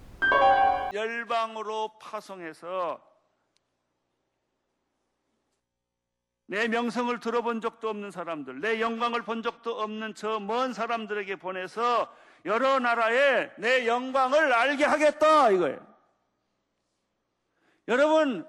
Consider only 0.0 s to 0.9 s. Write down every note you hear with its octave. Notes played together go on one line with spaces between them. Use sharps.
G6
C#5
G5
F#5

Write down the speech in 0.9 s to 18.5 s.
열방으로 파송해서 내 명성을 들어본 적도 없는 사람들, 내 영광을 본 적도 없는 저먼 사람들에게 보내서 여러 나라에 내 영광을 알게 하겠다 이거예요. 여러분